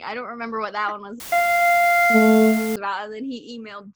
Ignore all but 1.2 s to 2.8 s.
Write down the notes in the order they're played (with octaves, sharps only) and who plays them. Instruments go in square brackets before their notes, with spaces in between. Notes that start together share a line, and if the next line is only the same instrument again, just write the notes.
[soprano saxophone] F5
[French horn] A3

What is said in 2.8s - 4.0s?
about. And then he emailed